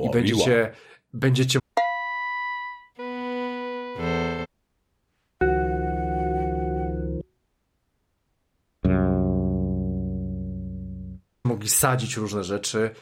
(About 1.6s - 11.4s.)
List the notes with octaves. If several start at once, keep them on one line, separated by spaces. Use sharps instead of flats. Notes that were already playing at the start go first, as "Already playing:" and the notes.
F5 B5
B3 B4
E2 A4 C5
C#2 D#3 F3 F#4 F#5
C2 F#2